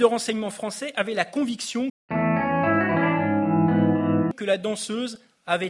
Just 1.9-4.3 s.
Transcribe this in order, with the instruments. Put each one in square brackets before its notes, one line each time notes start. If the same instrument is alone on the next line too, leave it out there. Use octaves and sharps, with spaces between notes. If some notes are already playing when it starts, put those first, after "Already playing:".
[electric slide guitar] E2 A3
E2 C#4
G#2 E4
F#4
E3 E4
C#4
D4
G#2 C#4
E3
G#2 B3
E3